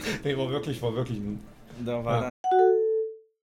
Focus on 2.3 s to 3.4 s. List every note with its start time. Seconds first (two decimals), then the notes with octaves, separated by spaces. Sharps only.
2.44 F#5
2.51 F#4
2.59 A4